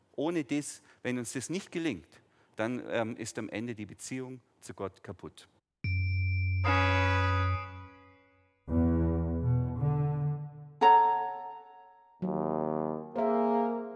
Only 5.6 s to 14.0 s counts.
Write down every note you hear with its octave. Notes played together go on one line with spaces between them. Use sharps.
F#2 D7
C#4 B4 D#6 C7 E7
E2
B2
D3
A4 C#5 F#5 A#5
D#2 F#3
A#3 G#4 C5 E5